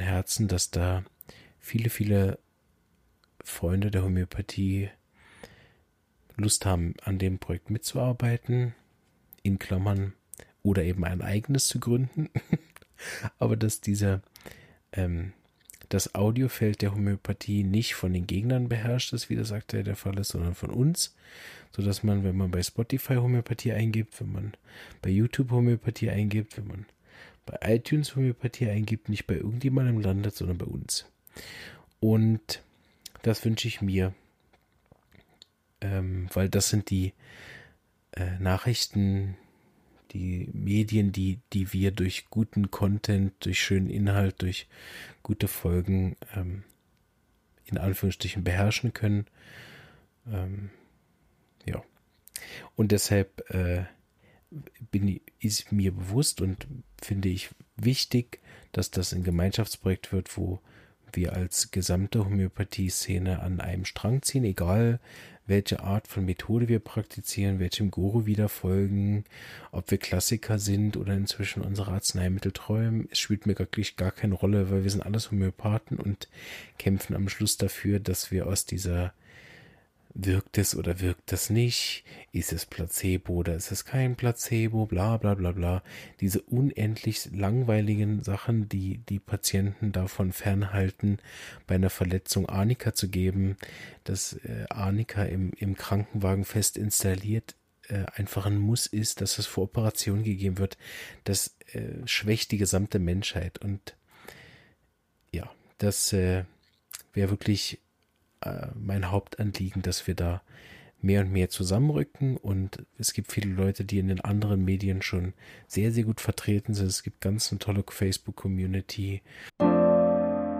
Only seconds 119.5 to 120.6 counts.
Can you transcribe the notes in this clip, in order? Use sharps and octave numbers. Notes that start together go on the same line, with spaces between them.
F2 F3 A3 C4 D4 F4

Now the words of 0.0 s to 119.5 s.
Herzen, dass da viele, viele Freunde der Homöopathie Lust haben, an dem Projekt mitzuarbeiten, in Klammern, oder eben ein eigenes zu gründen. aber dass dieser ähm, das Audiofeld der Homöopathie nicht von den Gegnern beherrscht ist, wie das aktuell der Fall ist, sondern von uns, so dass man, wenn man bei Spotify Homöopathie eingibt, wenn man bei YouTube Homöopathie eingibt, wenn man bei iTunes Homöopathie eingibt, nicht bei irgendjemandem landet, sondern bei uns. Und das wünsche ich mir, ähm, weil das sind die äh, Nachrichten, die Medien, die, die wir durch guten Content, durch schönen Inhalt, durch gute Folgen ähm, in Anführungsstrichen beherrschen können. Ähm, ja. Und deshalb äh, bin, ist mir bewusst und finde ich wichtig, dass das ein Gemeinschaftsprojekt wird, wo wir als gesamte Homöopathie-Szene an einem Strang ziehen, egal welche Art von Methode wir praktizieren, welchem Guru wieder folgen, ob wir Klassiker sind oder inzwischen unsere Arzneimittel träumen. Es spielt mir wirklich gar keine Rolle, weil wir sind alles Homöopathen und kämpfen am Schluss dafür, dass wir aus dieser wirkt es oder wirkt es nicht? Ist es Placebo oder ist es kein Placebo? Bla bla bla bla. Diese unendlich langweiligen Sachen, die die Patienten davon fernhalten, bei einer Verletzung Arnika zu geben, dass äh, Arnika im, im Krankenwagen fest installiert äh, einfach ein Muss ist, dass es vor Operation gegeben wird, das äh, schwächt die gesamte Menschheit. Und ja, das äh, wäre wirklich äh, mein Hauptanliegen, dass wir da mehr und mehr zusammenrücken und es gibt viele Leute, die in den anderen Medien schon sehr, sehr gut vertreten sind. Es gibt ganz eine tolle Facebook-Community